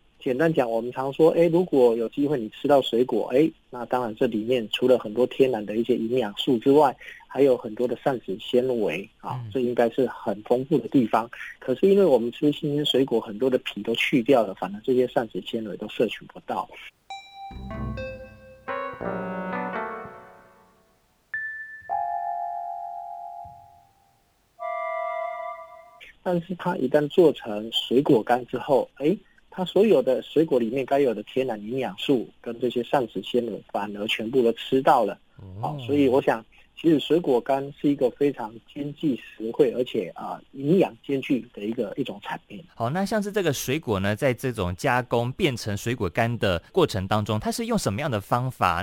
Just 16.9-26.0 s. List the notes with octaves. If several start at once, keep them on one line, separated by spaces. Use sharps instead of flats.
G5
B1 G3
B1 G#2 A3
G1 C5
C4 A#4 B4 C#5
A#1 F#3 G3
B3 D4
A3 A#3 F#4
A6
F5 G5 G#5
E5 F5 B5 D6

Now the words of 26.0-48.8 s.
但是它一旦做成水果干之后，哎，它所有的水果里面该有的天然营养素跟这些膳食纤维，反而全部都吃到了。好，所以我想。其实水果干是一个非常经济实惠，而且啊营养兼具的一个一种产品。好，那像是这个水果呢，在这种加工变成水果干的过程当中，它是用什么样的方法？